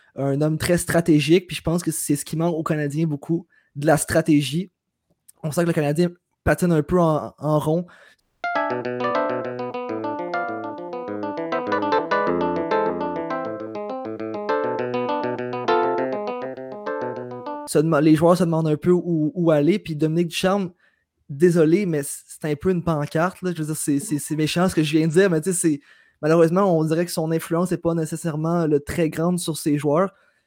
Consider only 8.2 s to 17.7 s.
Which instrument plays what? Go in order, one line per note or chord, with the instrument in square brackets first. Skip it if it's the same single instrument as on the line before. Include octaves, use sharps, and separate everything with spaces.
[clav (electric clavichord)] F5
D4 E5 G#5
B2
B2
B3 D5
D4 C5 E5
B2
B2
B3
B3
A2
D4
F3
B3 D5 F5
A2
D4
F3
B3
G#2
D4
E3
B3 C5 E5
G#2
B4 D5
D4
A4 C5
E3
G#3 B4 D5
F2
D4
E3
G#3 A4 C5
F2
D4
E3
C4 C5 E5
A2
A2
G#3
C4
A2
A2
G#3
D4 A4 C5
B2
B2
B3
D4
B2
B2
B3
B3 F4 A4
C3
C3
G#3
B3
C3
C3
G#3
D4 A4 C5
B2
B2
B3
D4